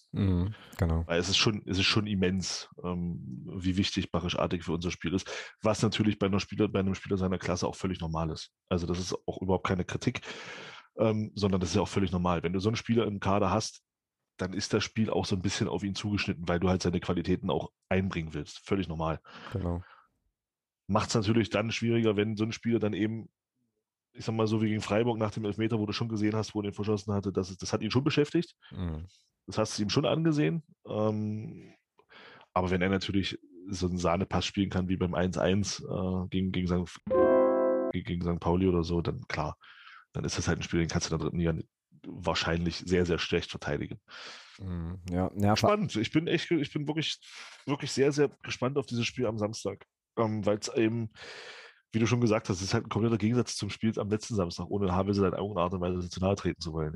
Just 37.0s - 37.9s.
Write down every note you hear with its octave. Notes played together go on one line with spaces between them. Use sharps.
G#3 C4 E4 F#4 C5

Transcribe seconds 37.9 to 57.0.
gegen St. Pauli oder so, dann klar, dann ist das halt ein Spiel, den kannst du in der dritten Liga wahrscheinlich sehr, sehr schlecht verteidigen. Mhm. Ja, ja, spannend. Ich bin echt, ich bin wirklich, wirklich sehr, sehr gespannt auf dieses Spiel am Samstag. Ähm, Weil es eben, wie du schon gesagt hast, es ist halt ein kompletter Gegensatz zum Spiel am letzten Samstag, ohne Havelse in irgendeiner Art und Weise zu nahe treten zu wollen.